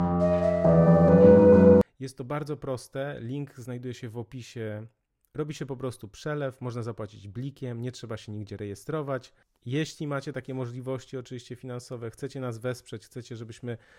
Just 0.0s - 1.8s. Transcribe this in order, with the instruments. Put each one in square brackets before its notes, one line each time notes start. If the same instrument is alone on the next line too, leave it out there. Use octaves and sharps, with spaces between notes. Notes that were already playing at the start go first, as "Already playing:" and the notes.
Already playing: [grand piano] F2
[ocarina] D#5
E5
[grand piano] E2 [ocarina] D#5
[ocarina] D5
[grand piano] F2
[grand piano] F#2 [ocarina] B4
[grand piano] G#2
G#2
F#2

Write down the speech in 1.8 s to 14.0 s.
Jest to bardzo proste. Link znajduje się w opisie. Robi się po prostu przelew, można zapłacić blikiem, nie trzeba się nigdzie rejestrować. Jeśli macie takie możliwości, oczywiście finansowe, chcecie nas wesprzeć, chcecie, żebyśmy